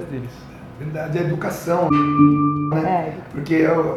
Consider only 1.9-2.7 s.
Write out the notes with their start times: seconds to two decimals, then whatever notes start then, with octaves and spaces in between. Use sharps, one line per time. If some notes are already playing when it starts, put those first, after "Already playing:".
Already playing: D3 D6
2.18 D3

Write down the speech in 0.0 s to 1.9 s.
deles. Verdade, a educação,